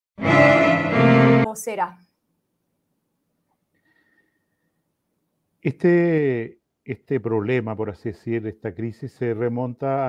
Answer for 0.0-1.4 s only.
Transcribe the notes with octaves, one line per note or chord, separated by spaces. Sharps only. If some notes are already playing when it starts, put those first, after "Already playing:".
G#2 C#3 E3 D4 F4 E5
C3 F3 A3 A#3